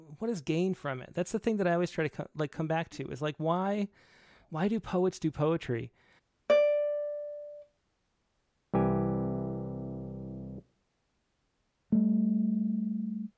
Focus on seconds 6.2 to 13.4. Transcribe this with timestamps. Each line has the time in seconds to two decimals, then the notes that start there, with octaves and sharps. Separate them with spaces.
6.50 D5
8.74 C2 E3 G4 G#5
11.92 G3 A3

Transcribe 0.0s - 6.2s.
what is gain from it that's the thing that i always try to co- like come back to is like why why do poets do poetry